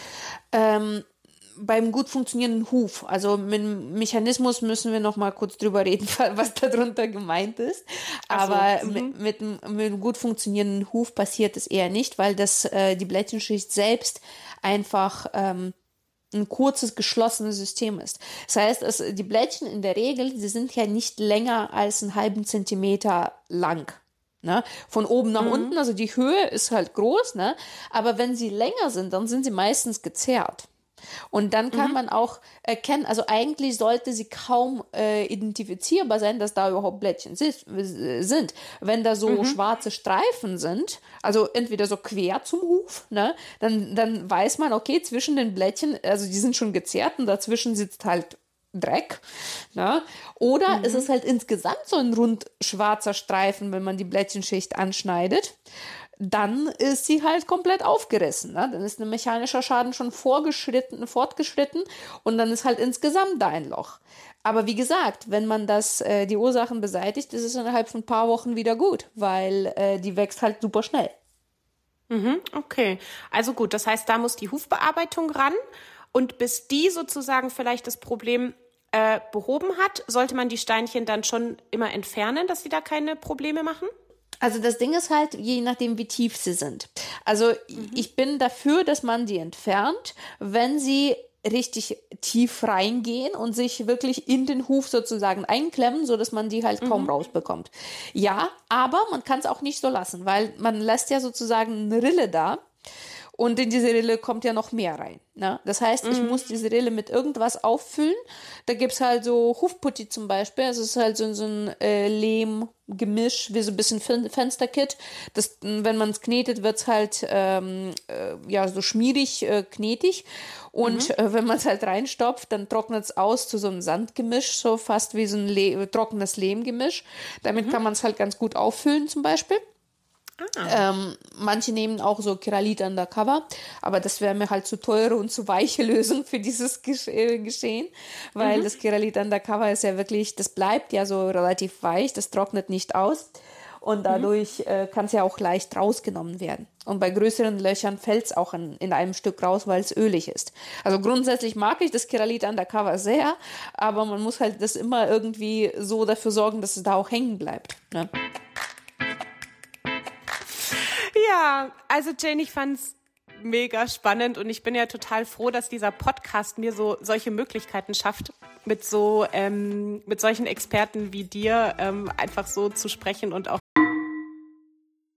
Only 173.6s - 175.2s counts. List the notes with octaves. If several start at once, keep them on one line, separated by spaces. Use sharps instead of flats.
D#4